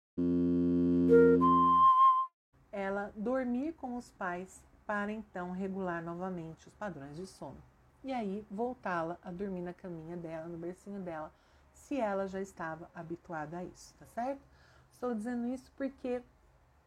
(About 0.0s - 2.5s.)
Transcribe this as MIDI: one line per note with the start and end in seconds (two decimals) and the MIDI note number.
0.18 1.85 41
1.09 1.35 70
1.41 2.18 84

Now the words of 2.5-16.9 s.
ela dormir com os pais para então regular novamente os padrões de sono. E aí voltá-la a dormir na caminha dela, no bercinho dela, se ela já estava habituada a isso, tá certo? Estou dizendo isso porque